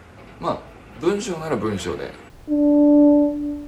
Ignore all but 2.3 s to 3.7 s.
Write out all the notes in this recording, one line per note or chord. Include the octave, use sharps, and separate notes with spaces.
D4